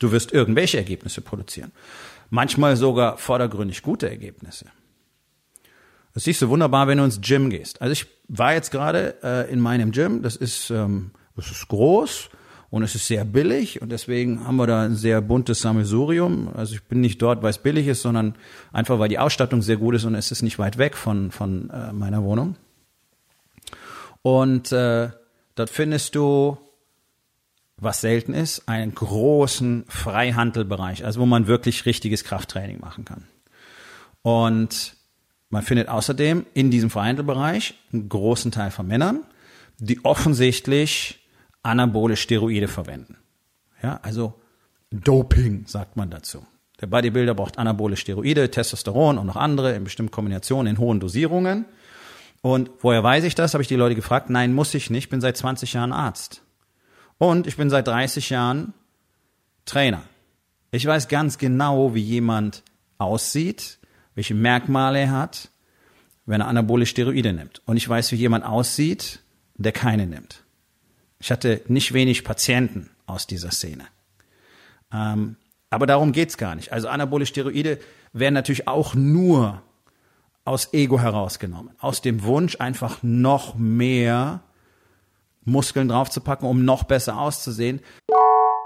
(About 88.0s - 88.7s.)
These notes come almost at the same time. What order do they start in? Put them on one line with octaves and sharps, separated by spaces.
A4 F#5 C#6 B5 A5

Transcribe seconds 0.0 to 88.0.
Du wirst irgendwelche Ergebnisse produzieren. Manchmal sogar vordergründig gute Ergebnisse. Das siehst du wunderbar, wenn du ins Gym gehst. Also ich war jetzt gerade äh, in meinem Gym. Das ist, ähm, das ist groß und es ist sehr billig und deswegen haben wir da ein sehr buntes Sammelsurium. Also ich bin nicht dort, weil es billig ist, sondern einfach, weil die Ausstattung sehr gut ist und es ist nicht weit weg von, von äh, meiner Wohnung. Und äh, dort findest du, was selten ist, einen großen Freihandelbereich, also wo man wirklich richtiges Krafttraining machen kann. Und man findet außerdem in diesem Vereinzelbereich einen großen Teil von Männern, die offensichtlich anabole Steroide verwenden. Ja, also Doping sagt man dazu. Der Bodybuilder braucht anabole Steroide, Testosteron und noch andere in bestimmten Kombinationen in hohen Dosierungen. Und woher weiß ich das? Habe ich die Leute gefragt. Nein, muss ich nicht. Ich bin seit 20 Jahren Arzt. Und ich bin seit 30 Jahren Trainer. Ich weiß ganz genau, wie jemand aussieht, welche Merkmale er hat, wenn er anabole Steroide nimmt. Und ich weiß, wie jemand aussieht, der keine nimmt. Ich hatte nicht wenig Patienten aus dieser Szene. Ähm, aber darum geht's gar nicht. Also anabole Steroide werden natürlich auch nur aus Ego herausgenommen. Aus dem Wunsch, einfach noch mehr Muskeln draufzupacken, um noch besser auszusehen,